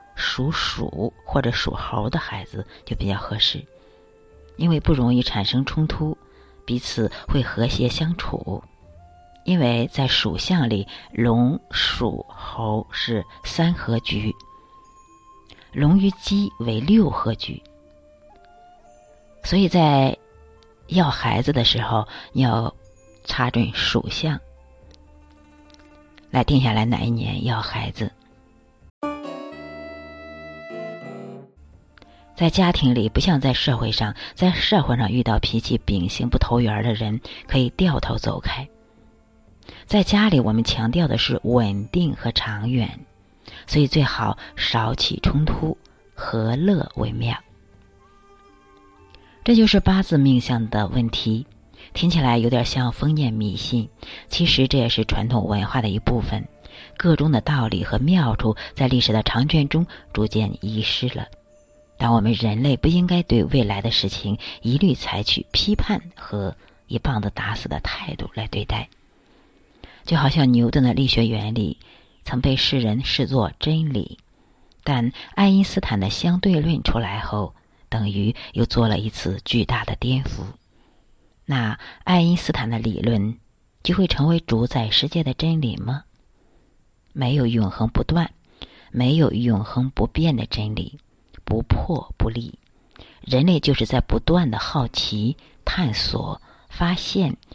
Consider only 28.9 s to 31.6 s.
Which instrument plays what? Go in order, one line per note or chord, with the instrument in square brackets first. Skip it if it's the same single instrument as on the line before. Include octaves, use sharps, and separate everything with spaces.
[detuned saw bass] C#2 [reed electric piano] D4 [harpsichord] G#4 G#5 [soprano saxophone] D5
[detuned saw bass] C4 [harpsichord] D#4 E4 F#4 [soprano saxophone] C#5
[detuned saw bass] D#2 [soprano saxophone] E5
[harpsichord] E2 A2 [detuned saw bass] F4
[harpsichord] A#1 G2 [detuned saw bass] C#3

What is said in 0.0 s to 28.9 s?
属鼠或者属猴的孩子就比较合适，因为不容易产生冲突，彼此会和谐相处。因为在属相里，龙、鼠、猴是三合局，龙与鸡为六合局，所以在要孩子的时候，要查准属相，来定下来哪一年要孩子。